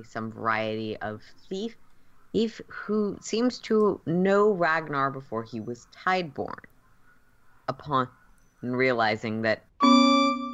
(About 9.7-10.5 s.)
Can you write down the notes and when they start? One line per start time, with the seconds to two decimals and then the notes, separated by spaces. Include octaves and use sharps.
9.83 B3 C#4 D6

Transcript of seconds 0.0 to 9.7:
some variety of thief, who seems to know Ragnar before he was tideborn. Upon realizing that